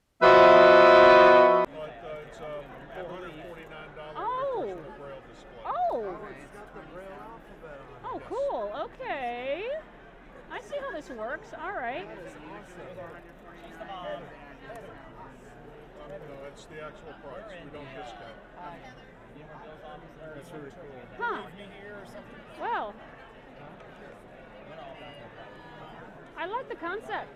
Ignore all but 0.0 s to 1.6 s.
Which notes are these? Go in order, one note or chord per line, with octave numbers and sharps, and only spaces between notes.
F3 B3 F#4 B4 D#5 E5